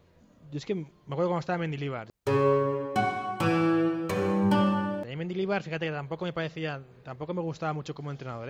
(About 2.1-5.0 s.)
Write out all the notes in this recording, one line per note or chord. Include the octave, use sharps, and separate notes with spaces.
C#3
F#4
E3
G2
D4